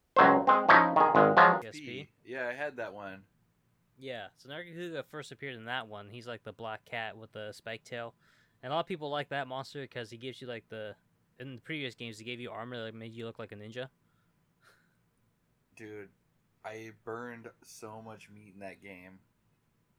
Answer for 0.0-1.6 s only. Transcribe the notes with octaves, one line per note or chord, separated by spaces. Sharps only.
C#2 F#3 C5
G#3 C4
F3 C#4 D#4 E4
D#3 G#4
G#1 G#3
F3 F#3 G#3